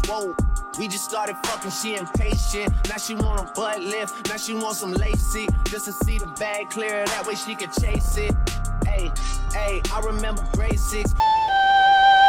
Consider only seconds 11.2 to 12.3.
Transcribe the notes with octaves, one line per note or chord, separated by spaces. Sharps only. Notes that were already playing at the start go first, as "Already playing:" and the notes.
Already playing: A5
G5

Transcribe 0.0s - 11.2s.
Whoa, we just started fucking, she impatient. Now she want a butt lift, now she want some lacy. Just to see the bag clear, that way she could chase it. Hey, hey, I remember grade six.